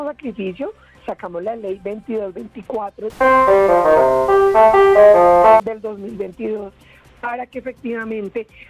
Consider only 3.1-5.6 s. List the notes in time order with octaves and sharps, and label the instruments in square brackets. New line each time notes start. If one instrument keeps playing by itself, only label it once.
[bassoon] C4
G3
F3
D#3
C3
G4
A3
G4
G#3
F3
A3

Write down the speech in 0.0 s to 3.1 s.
sacrificio sacamos la ley 2224